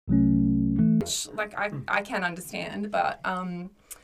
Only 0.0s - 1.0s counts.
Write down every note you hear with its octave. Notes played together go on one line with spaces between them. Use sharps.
C2 C3 F#3 A3 C#4
E3 A3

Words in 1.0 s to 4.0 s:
which like I, I can understand, but um,